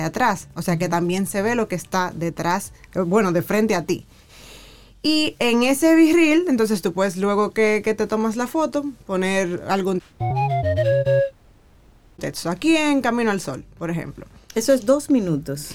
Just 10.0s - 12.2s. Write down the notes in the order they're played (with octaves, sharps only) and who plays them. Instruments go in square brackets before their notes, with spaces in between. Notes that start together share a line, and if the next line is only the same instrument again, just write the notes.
[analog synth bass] A#2 [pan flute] F#5
[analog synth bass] C3 [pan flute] G#5
[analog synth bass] C#3
[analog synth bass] C3 [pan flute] F5
[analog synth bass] F#2 [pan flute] D#5
[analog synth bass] A#2 [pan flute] D#5
[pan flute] C#5
[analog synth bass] C3
[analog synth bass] C3 [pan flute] C#5